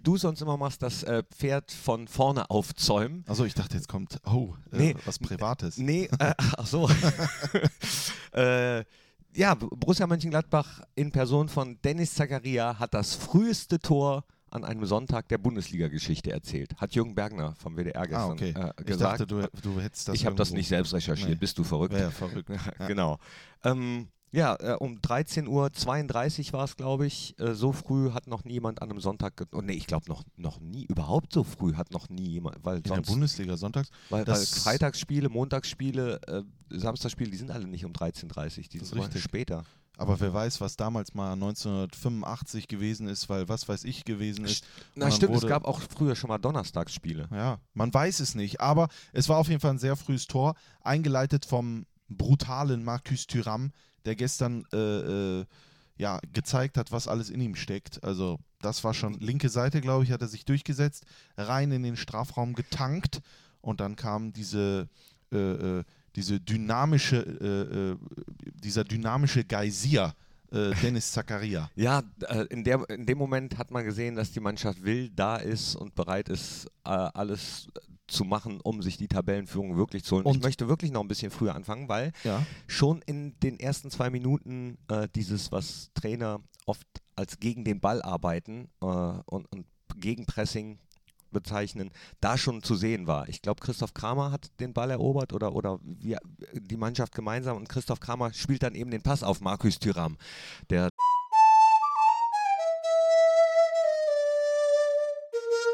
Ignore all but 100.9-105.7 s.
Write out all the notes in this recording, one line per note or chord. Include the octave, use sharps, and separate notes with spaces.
B5
A5
D6
A5
A#5
G#5
G5
E5
E5
E5
D#5
D5
A#4
A#4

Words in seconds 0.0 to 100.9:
du sonst immer machst, das äh, Pferd von vorne aufzäumen. Also ich dachte, jetzt kommt, oh, äh, Nee. was Privates. Nee, äh, ach so. äh, ja, Borussia Mönchengladbach in Person von Dennis Zakaria hat das früheste Tor an einem Sonntag der Bundesliga-Geschichte erzählt. Hat Jürgen Bergner vom WDR Ah, gestern okay. äh, ich gesagt. dachte, du, du hättest das ich habe das nicht selbst recherchiert. Nee. Bist du verrückt? Ja verrückt. Ja. Genau. Ähm, ja, äh, um 13.32 Uhr war es, glaube ich. Äh, so früh hat noch niemand an einem Sonntag. Oh, nee, ich glaube noch, noch nie. Überhaupt so früh hat noch nie jemand. Weil In der sonst Bundesliga sonntags. weil, weil Freitagsspiele, Montagsspiele, äh, Samstagsspiele, die sind alle nicht um 13.30 Uhr, die sind richtig. später. Aber wer weiß, was damals mal 1985 gewesen ist, weil was weiß ich gewesen ist. Na stimmt, es gab auch früher schon mal Donnerstagsspiele. Ja, man weiß es nicht, aber es war auf jeden Fall ein sehr frühes Tor, eingeleitet vom brutalen Marcus Thuram, der gestern äh, äh, ja, gezeigt hat, was alles in ihm steckt. Also das war schon linke Seite, glaube ich, hat er sich durchgesetzt, rein in den Strafraum getankt und dann kam diese, äh, äh, diese dynamische, äh, äh, dieser dynamische Geysir, äh, Dennis Zakaria. Ja, äh, in, der, in dem Moment hat man gesehen, dass die Mannschaft will, da ist und bereit ist, äh, alles zu machen, um sich die Tabellenführung wirklich zu holen. ich Und- möchte wirklich noch ein bisschen früher anfangen, weil Ja. schon in den ersten zwei Minuten äh, dieses, was Trainer oft als gegen den Ball arbeiten äh, und, und Gegenpressing bezeichnen, da schon zu sehen war. Ich glaube, Christoph Kramer hat den Ball erobert oder, oder wir, die Mannschaft gemeinsam und Christoph Kramer spielt dann eben den Pass auf Markus Thüram, der